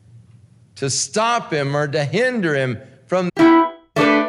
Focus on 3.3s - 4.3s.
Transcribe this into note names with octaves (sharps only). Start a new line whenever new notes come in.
B3 E4 G4
A3 D4 G4 B4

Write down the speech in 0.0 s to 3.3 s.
to stop him or to hinder him from